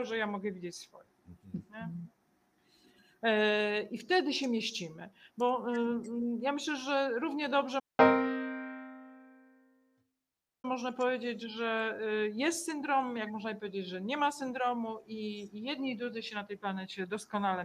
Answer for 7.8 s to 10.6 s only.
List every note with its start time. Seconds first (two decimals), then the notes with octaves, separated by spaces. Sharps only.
7.99 C4 A#4 D#5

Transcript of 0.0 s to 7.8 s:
że ja mogę widzieć swoje. Nie? E, I wtedy się mieścimy. Bo e, ja myślę, że równie dobrze